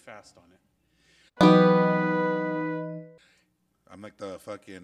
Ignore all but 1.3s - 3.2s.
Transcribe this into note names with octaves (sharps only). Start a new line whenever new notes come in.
E3 F#3 B3 D#4 G4 B4 D#5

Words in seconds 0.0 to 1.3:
fast on it.